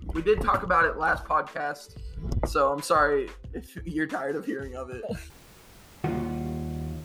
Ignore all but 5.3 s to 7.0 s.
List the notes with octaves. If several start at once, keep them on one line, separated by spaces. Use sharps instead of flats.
D#2 G3 F4 F#4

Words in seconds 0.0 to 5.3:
We did talk about it last podcast, so I'm sorry if you're tired of hearing of it.